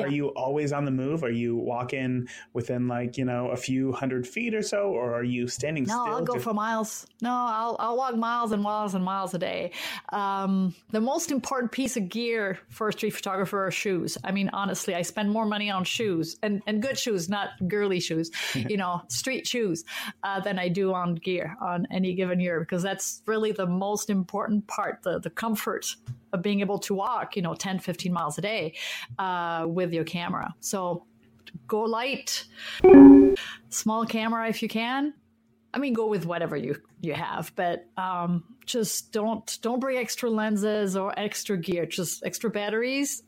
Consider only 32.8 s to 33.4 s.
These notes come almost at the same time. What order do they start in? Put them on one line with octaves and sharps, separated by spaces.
F#4 G4 C#4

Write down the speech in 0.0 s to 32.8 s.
yeah. are you always on the move? Are you walking within like you know a few hundred feet or so, or are you standing no, still? No, I'll go to- for miles. No, I'll I'll walk miles and miles and miles a day. Um, the most important piece of gear for a street photographer are shoes. I mean, honestly, I spend more money on shoes and and good shoes, not girly shoes. you know, street shoes, uh, than I do on gear on any given year because because that's really the most important part the, the comfort of being able to walk, you know, 10, 15 miles a day uh, with your camera. So go light,